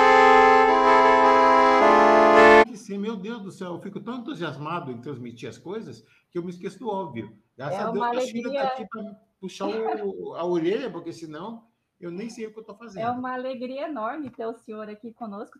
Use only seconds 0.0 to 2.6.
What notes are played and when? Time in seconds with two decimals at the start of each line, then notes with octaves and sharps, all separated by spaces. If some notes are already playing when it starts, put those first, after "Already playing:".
Already playing: C4 G#4 A4
0.67 C4 E4 G#4
0.86 A4
1.04 A4
1.24 G#4
1.80 A3 D4 F4
2.36 A4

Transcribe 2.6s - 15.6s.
que ser, meu Deus do céu, eu fico tão entusiasmado em transmitir as coisas que eu me esqueço do óbvio. Graças é a Deus, alegria... a China está aqui para puxar o, a orelha, porque senão eu nem sei o que eu estou fazendo. É uma alegria enorme ter o senhor aqui conosco